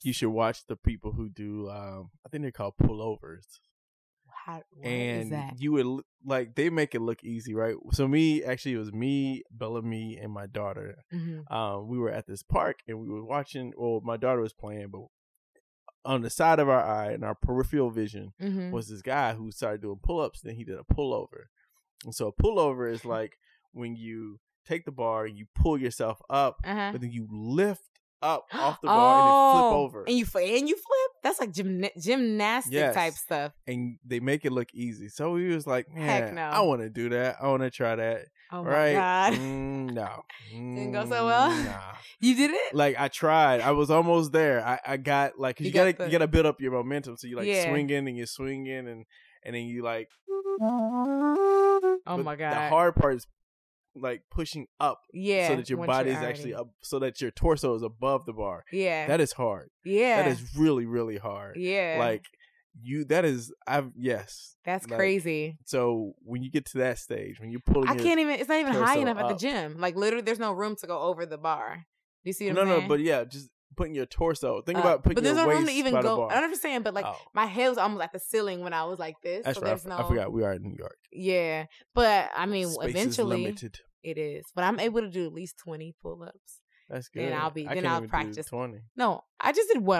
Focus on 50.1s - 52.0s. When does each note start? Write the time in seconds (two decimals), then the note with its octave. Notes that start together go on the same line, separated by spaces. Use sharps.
50.28 G4
50.44 G4
50.59 A3
50.69 B3
50.79 A3
50.90 B3
51.05 C#4
51.21 D4
51.36 G4
51.82 F#4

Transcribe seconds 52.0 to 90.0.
Oh my The hard part is like pushing up Yeah. so that your body is actually up, so that your torso is above the bar. Yeah. That is hard. yeah. That is really really hard. Yeah. Like you, that is I've yes. that's like, crazy. So when you get to that stage, when you're pulling, I can't even. It's not even high enough at the gym. Like literally, there's no room to go over the bar. Do you see what No, I'm no, saying? but yeah, just putting your torso. Think Uh, about putting but there's your no waist room to even go. I don't understand, but like Oh. my head was almost at the ceiling when I was like this. That's so right. I no. I forgot we are in New York. Yeah, but I mean, Space is eventually limited. it is. But I'm able to do at least 20 pull ups. That's good. Then I'll be- I then I'll practice. twenty. No, I just did one.